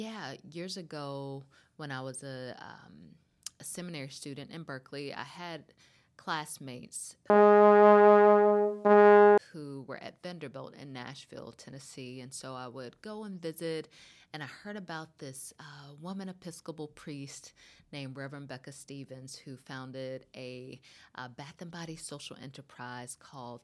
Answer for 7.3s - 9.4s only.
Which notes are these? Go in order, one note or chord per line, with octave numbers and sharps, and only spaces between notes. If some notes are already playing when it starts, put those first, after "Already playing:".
Already playing: G#3
G#3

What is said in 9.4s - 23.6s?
who were at Vanderbilt in Nashville, Tennessee. And so I would go and visit, and I heard about this uh, woman Episcopal priest named Reverend Becca Stevens who founded a, a Bath and Body social enterprise called